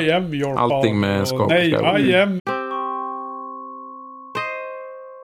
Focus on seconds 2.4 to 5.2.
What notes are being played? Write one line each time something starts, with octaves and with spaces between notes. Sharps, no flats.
C4 G4
C6 C#6
C5 D#5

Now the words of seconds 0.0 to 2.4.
I am your Allting med och Nej, I am...